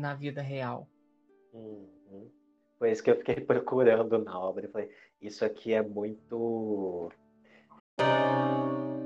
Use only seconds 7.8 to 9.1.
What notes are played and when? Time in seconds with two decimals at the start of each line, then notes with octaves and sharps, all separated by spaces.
7.99 C3 C#4 D#4 D5